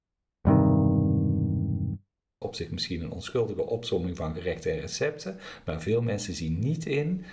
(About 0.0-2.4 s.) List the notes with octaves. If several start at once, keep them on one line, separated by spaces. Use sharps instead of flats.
E1 G2 C3 D#3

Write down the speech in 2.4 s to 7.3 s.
opzicht misschien een onschuldige opsomming van gerechten en recepten, maar veel mensen zien niet in